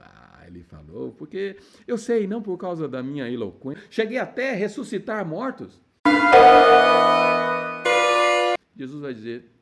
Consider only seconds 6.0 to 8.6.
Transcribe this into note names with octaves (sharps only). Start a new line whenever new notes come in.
D4 B4 F5
E3 B3 A#4 C5 D#5 F#5
D4 F4 B4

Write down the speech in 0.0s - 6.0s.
Ah, ele falou, porque eu sei, não por causa da minha eloquência. Cheguei até a ressuscitar mortos.